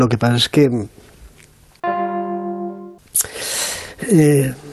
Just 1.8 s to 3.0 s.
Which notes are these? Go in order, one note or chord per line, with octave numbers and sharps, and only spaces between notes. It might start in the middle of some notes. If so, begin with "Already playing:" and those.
G3 F4